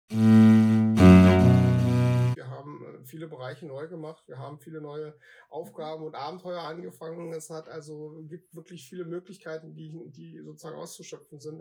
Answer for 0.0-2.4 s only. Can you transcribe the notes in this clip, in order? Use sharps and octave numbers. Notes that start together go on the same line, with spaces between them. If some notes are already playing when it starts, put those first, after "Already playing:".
A2
F#2
B2
B2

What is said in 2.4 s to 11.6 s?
Wir haben äh, viele Bereiche neu gemacht. Wir haben viele neue Aufgaben und Abenteuer angefangen. Es hat also gibt wirklich viele Möglichkeiten, die, die sozusagen auszuschöpfen sind.